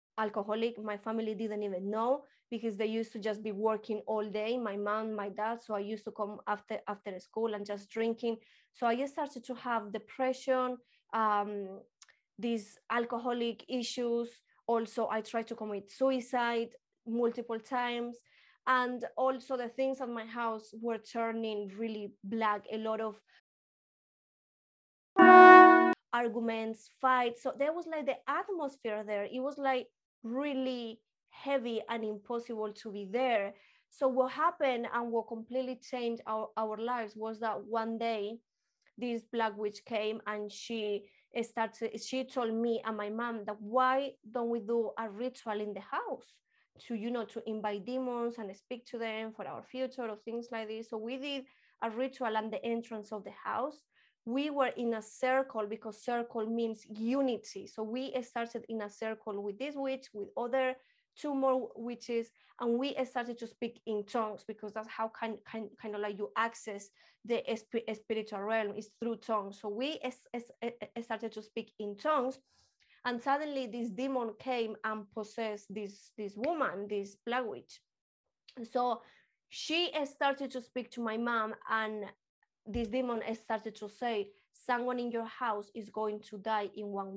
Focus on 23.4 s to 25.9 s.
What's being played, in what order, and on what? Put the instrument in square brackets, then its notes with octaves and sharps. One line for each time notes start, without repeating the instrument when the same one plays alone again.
[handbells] A#3 E4 [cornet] F#4